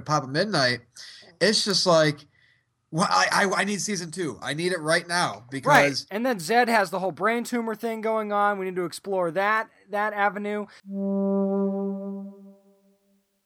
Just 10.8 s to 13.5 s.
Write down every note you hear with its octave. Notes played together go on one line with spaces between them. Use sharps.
G3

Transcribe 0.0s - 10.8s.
Papa Midnight, it's just like, well, I, I I need season two. I need it right now because Right, and then Zed has the whole brain tumor thing going on. We need to explore that that avenue.